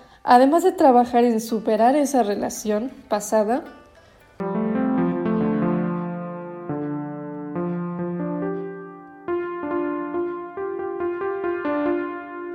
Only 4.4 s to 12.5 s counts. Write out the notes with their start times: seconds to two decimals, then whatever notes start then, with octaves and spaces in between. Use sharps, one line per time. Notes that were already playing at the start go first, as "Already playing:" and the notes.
Already playing: F3 G3
4.55 A3
4.75 C4
4.98 F3
5.12 F3
5.25 A3
5.41 D3
5.62 F3
6.69 D3
7.55 F3
7.99 F3
8.20 D4
8.42 G4
9.28 F4
9.63 D4
9.71 F4
10.14 F4
10.57 G4
10.79 G4
11.00 F4
11.21 G4
11.44 F4
11.65 D4
11.86 F4